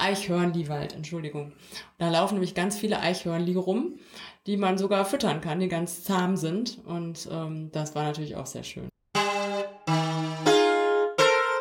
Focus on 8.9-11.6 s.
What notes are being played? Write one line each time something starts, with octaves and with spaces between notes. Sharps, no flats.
G3
D#3
D#4 F4 G#4
A4 A#4 C5